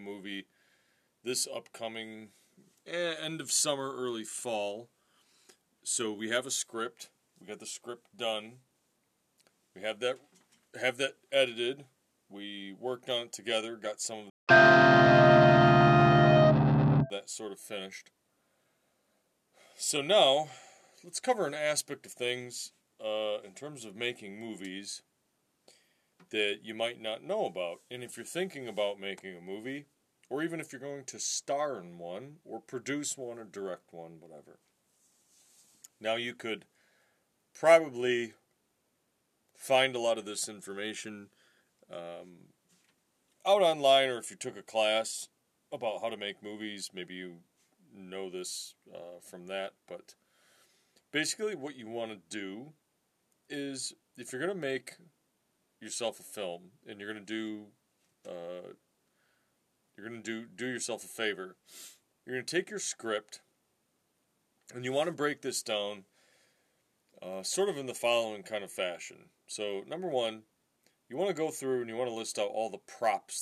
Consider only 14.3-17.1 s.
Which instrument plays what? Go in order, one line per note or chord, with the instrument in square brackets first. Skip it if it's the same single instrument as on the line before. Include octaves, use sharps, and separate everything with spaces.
[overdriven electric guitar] D2 C3 [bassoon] F4 [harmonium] D#5 [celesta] E5 G6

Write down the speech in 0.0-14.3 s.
movie this upcoming eh, end of summer, early fall. So we have a script. We got the script done. We have that have that edited. We worked on it together, got some of